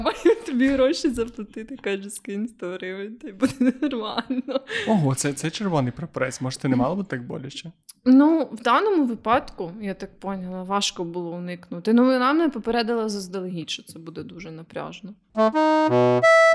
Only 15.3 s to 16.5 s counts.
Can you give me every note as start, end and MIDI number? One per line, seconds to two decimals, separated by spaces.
15.37 15.47 57
15.54 15.87 63
15.89 16.18 47
16.23 16.52 76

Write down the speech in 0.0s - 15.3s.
маю тобі гроші заплатити. Каже, скинь 100 гривень, та й буде нормально. Ого, це, це червоний прапорець. Може, ти не мало бути так боляче? Ну, в даному випадку, я так поняла, важко було уникнути. Ну, вона мене попередила заздалегідь, що це буде дуже напряжно.